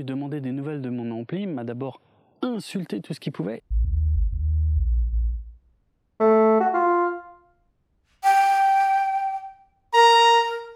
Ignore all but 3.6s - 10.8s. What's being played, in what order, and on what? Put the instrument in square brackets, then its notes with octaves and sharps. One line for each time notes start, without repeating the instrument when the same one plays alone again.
[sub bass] A1
D#2
G#1
D#2
A#1
A#1
[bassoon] A3
F#4
F4
[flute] G5
[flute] A#4 [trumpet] A#5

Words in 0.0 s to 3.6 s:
demander des nouvelles de mon ampli m'a d'abord insulté tout ce qu'il pouvait